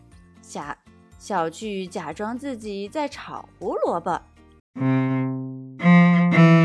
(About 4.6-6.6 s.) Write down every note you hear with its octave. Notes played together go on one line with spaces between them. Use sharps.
C3
F3
E3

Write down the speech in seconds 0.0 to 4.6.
小小趣假装自己在炒胡萝卜。